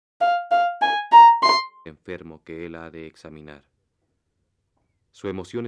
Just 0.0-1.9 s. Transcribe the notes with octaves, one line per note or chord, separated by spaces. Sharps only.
F5
F5
G#5
A#5
C6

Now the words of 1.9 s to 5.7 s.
enfermo que él ha de examinar. Su emoción